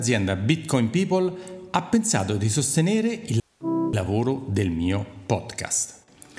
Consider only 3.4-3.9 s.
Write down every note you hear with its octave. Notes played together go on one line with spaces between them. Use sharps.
C3 E3 G3 E4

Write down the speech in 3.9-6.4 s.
lavoro del mio podcast.